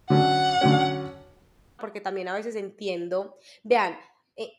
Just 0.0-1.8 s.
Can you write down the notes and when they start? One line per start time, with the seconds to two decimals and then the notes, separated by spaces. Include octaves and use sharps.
0.10 D3 F#3 C#4 F#5
0.61 D3 F#3 C#4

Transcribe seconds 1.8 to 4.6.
porque también a veces entiendo. Vean, eh,